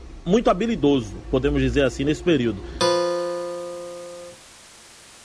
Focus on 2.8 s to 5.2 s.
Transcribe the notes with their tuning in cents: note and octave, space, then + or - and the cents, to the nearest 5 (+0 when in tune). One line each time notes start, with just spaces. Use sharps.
F3 +0 B4 +0